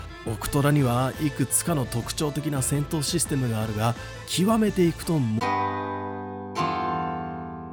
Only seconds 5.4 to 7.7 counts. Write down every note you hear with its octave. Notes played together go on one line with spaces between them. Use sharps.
G2 B3 G#4 B4 D#5 G5
E2 D4 F4 A4 G5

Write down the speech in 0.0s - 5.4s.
オクトラにはいくつかの特徴的な戦闘システムがあるが極めていくと